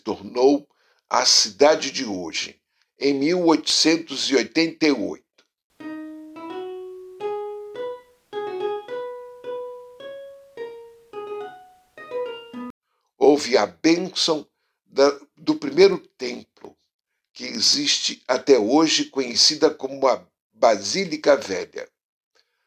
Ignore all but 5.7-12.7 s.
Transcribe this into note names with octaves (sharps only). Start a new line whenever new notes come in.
D#4
E4
F#4
G#4
B4
G#4
F#4
G#4
B4
B4
C#5
A#4
G#4
G#4
F#5
D#5
B4
A#4
B3